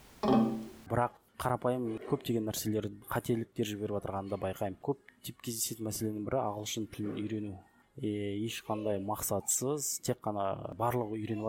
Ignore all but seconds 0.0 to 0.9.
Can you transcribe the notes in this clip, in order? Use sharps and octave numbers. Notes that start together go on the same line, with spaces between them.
A2 C3 G#3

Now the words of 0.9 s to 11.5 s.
Бірақ қарапайым көптеген нәрселер қателіктер жіберіп жатырғанын да байқаймын. Көп тип кездесетін мәселенің бірі ағылшын тілін үйрену. Е, ешқандай мақсатсыз тек қана барлығы үйреніп